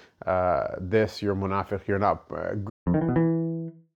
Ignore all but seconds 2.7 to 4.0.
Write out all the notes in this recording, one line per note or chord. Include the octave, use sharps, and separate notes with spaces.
F2
D#3
E3
B2
E3